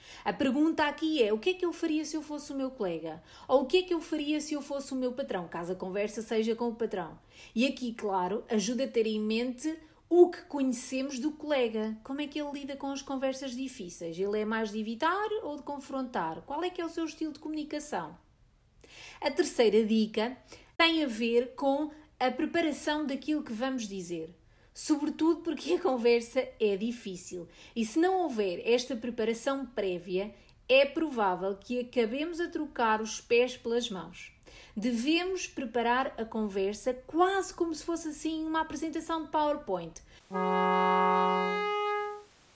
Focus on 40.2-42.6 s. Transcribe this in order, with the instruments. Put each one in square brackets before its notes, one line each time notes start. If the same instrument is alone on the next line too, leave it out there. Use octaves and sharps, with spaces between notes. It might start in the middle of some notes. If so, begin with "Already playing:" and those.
[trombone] F#3 [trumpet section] G#4